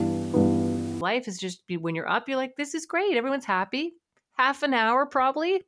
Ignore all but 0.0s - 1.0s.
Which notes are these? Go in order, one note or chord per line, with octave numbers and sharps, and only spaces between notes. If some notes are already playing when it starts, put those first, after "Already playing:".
Already playing: G2 E3 B3
G2 E3 B3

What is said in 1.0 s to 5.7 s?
life is just be when you're up you're like this is great. Everyone's happy. Half an hour probably.